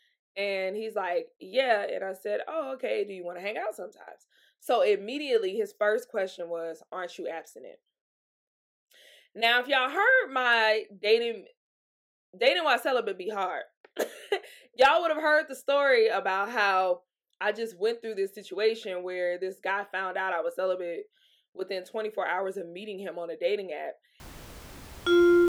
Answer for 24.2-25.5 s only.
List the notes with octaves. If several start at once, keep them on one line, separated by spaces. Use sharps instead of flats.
F4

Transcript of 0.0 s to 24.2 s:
And he's like, Yeah. And I said, Oh, okay. Do you want to hang out sometimes? So immediately his first question was, Aren't you abstinent? Now, if y'all heard my dating dating while celibate be hard, y'all would have heard the story about how I just went through this situation where this guy found out I was celibate within 24 hours of meeting him on a dating app.